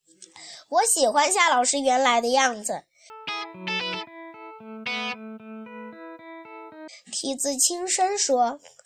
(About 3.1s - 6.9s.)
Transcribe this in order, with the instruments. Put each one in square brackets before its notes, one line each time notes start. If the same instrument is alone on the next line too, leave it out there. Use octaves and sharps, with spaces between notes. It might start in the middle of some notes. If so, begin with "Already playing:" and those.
Already playing: [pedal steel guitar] A4
[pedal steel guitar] E4 [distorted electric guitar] G#4
[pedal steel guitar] F#3
[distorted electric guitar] A4
[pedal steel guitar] E4 [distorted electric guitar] B4
[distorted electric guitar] A4
[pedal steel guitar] E4
A4
A3
[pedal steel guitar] A3 [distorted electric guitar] B3
[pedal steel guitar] A3
A3
B4
E4
E4
A4
D#4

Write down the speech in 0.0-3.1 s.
我喜欢夏老师原来的样子。